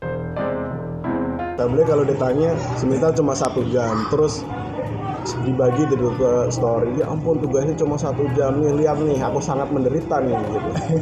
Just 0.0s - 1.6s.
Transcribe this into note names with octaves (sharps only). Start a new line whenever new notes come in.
E1 C5
E2 C3 G#3 C4 D5
E1
E2 C3 G#3 C4 E4
F4